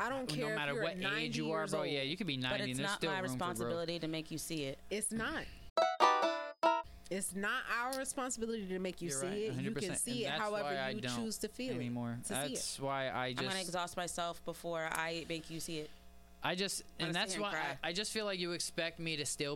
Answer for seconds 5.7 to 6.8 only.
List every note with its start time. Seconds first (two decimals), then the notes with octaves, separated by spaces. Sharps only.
5.77 E5 F#5
6.00 D#4 F#4 G4 B4 A5
6.22 D4 E4 B4
6.63 E4 A#4